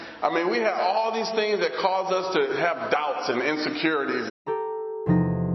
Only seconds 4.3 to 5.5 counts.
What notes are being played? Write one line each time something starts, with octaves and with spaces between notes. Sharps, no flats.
G4 A4 A#5
E2 C3 F3 D#4 A#6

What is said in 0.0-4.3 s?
I mean, we have all these things that cause us to have doubts and insecurities